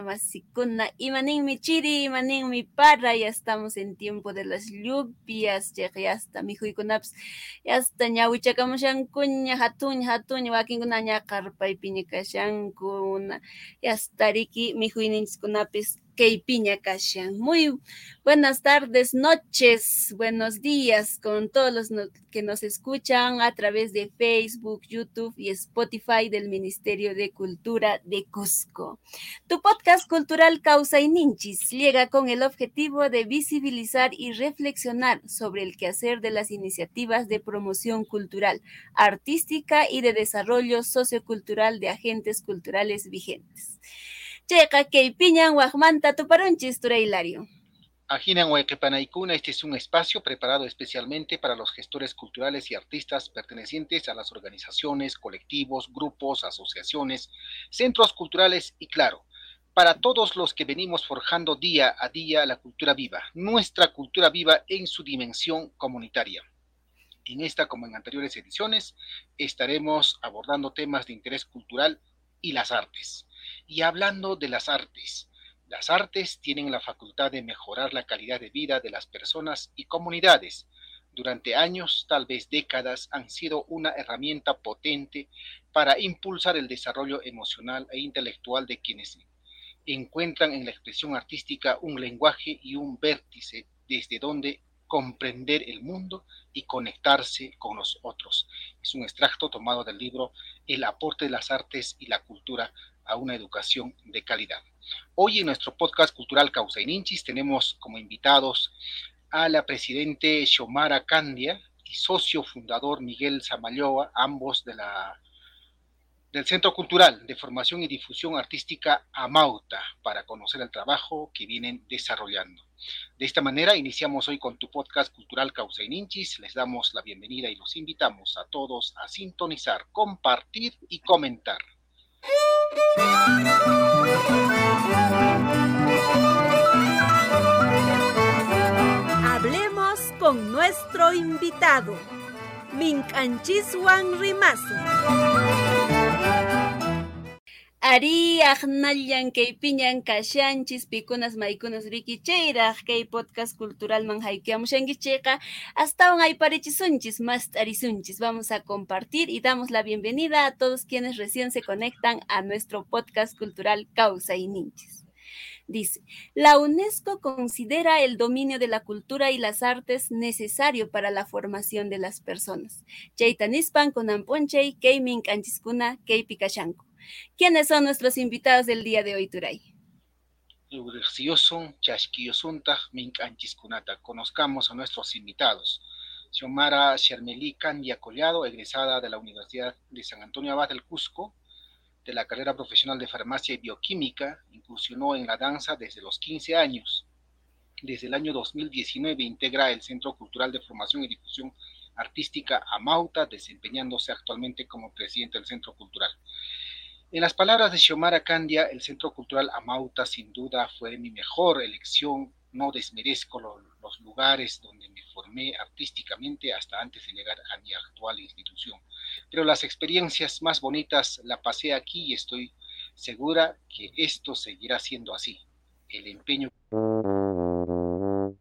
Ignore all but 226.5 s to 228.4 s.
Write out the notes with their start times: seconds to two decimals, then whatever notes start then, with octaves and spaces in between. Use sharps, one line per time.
226.72 A2
227.04 G2
227.35 F2
227.67 F2
227.98 G2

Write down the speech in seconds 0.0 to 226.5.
masikuna, imaninmi chiri, imaninmi para, ya estamos en tiempo de las lluvias, ya hasta mijuykunapas, hasta ñawichakamushankuña, hatuña, hatuña, wakinkuna ña qarpaypiña kashankuna, hasta riki mijuyninchikkunapis piña Kashan. Muy buenas tardes, noches, buenos días con todos los que nos escuchan a través de Facebook, YouTube y Spotify del Ministerio de Cultura de Cusco. Tu podcast cultural Causa y Ninchis llega con el objetivo de visibilizar y reflexionar sobre el quehacer de las iniciativas de promoción cultural, artística y de desarrollo sociocultural de agentes culturales vigentes. Checa piñan Wajmanta Tuparunchis Hilario. Ajinan Huequepanaicuna, este es un espacio preparado especialmente para los gestores culturales y artistas pertenecientes a las organizaciones, colectivos, grupos, asociaciones, centros culturales y claro, para todos los que venimos forjando día a día la cultura viva, nuestra cultura viva en su dimensión comunitaria. En esta, como en anteriores ediciones, estaremos abordando temas de interés cultural y las artes. Y hablando de las artes, las artes tienen la facultad de mejorar la calidad de vida de las personas y comunidades. Durante años, tal vez décadas, han sido una herramienta potente para impulsar el desarrollo emocional e intelectual de quienes encuentran en la expresión artística un lenguaje y un vértice desde donde comprender el mundo y conectarse con los otros. Es un extracto tomado del libro El aporte de las artes y la cultura a una educación de calidad. Hoy en nuestro podcast cultural Causa y Ninchis tenemos como invitados a la presidente Xiomara Candia y socio fundador Miguel Zamalloa, ambos de la del Centro Cultural de Formación y Difusión Artística Amauta, para conocer el trabajo que vienen desarrollando. De esta manera, iniciamos hoy con tu podcast cultural Causa y Ninchis. Les damos la bienvenida y los invitamos a todos a sintonizar, compartir y comentar. Hablemos con nuestro invitado, Minchanchis Rimasu. Ari ahnallan kay piñan kashanchis pikunas maykunas rikichayraq kay podcast cultural man haykiamushankichayqa astawan ayparichisunchis más tarisunchis. Vamos a compartir y damos la bienvenida a todos quienes recién se conectan a nuestro podcast cultural Causa y Ninchis. Dice, la UNESCO considera el dominio de la cultura y las artes necesario para la formación de las personas. Chaitanispan con Amponchay, Keiming Anchiskuna, Kei Pikashanko. ¿Quiénes son nuestros invitados del día de hoy, Turay? Conozcamos a nuestros invitados. Xiomara Shermelí Candia Collado, egresada de la Universidad de San Antonio Abad del Cusco, de la carrera profesional de farmacia y bioquímica, incursionó en la danza desde los 15 años. Desde el año 2019 integra el Centro Cultural de Formación y Difusión Artística Amauta, desempeñándose actualmente como presidente del Centro Cultural. En las palabras de Xiomara Candia, el Centro Cultural Amauta sin duda fue mi mejor elección. No desmerezco los lugares donde me formé artísticamente hasta antes de llegar a mi actual institución. Pero las experiencias más bonitas la pasé aquí y estoy segura que esto seguirá siendo así. El empeño